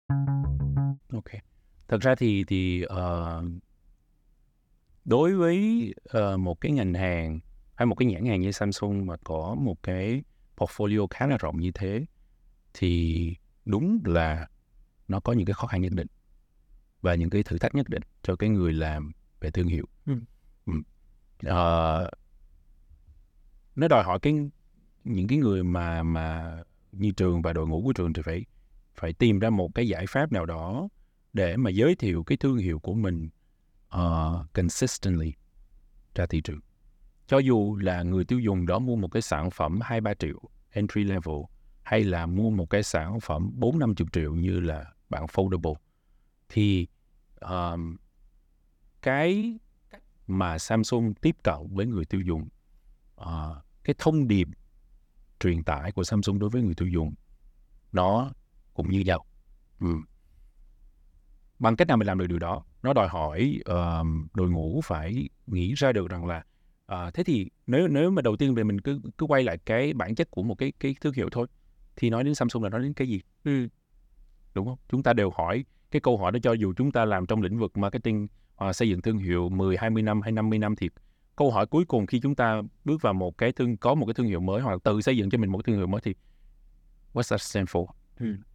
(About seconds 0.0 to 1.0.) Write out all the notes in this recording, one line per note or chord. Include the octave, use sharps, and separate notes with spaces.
C#3
C#3
C#2
C#2
C#3